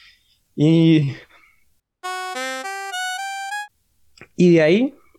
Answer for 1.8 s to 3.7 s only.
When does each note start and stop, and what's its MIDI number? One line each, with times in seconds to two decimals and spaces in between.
2.04 2.35 66
2.35 2.61 60
2.64 2.88 67
2.92 3.18 78
3.18 3.49 79
3.51 3.62 80